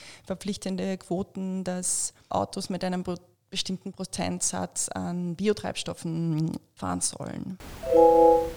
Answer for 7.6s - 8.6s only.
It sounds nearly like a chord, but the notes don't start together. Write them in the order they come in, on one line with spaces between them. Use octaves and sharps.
E5 C5 B4 E4 G#5